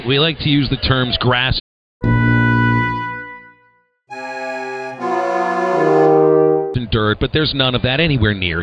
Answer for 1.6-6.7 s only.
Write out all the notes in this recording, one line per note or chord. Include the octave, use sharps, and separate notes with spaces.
A#1 B4
C3 G#5
F#3 B3 F4
D#3 G4